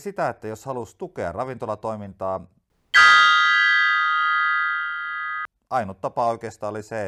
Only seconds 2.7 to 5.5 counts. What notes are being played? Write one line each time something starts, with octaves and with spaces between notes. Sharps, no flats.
D#6 F6 G6 G#6 B6 G7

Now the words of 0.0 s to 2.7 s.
sitä, että jos halusi tukea ravintolatoimintaa,